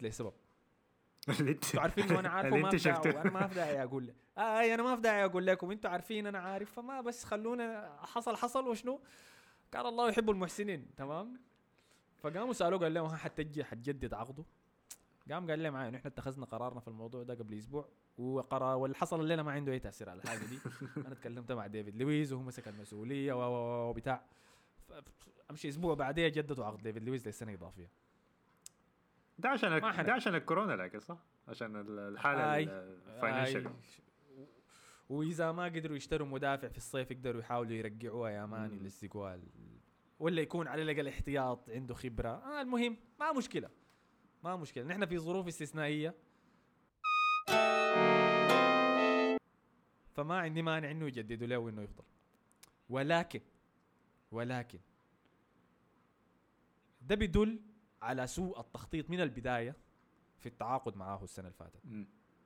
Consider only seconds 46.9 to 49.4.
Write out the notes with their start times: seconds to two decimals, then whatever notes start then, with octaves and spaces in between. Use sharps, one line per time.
47.05 D#6
47.48 A3 F#4 G4 D#5 E6
47.91 D3 F#3 A#3
48.49 B3 C4 F4 C5
48.94 A4 E5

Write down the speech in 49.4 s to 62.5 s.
فما عندي مانع إنه يجددوا له وإنه يفضل ولكن ولكن ده بيدل على سوء التخطيط من البداية في التعاقد معاه السنة اللي فاتت.